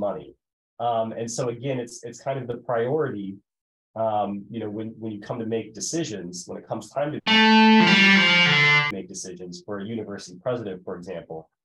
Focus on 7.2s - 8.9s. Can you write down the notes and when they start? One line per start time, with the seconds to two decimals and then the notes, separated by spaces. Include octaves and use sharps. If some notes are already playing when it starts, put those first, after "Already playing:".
7.27 A3
7.80 F3
7.87 G3
8.16 F3
8.46 D3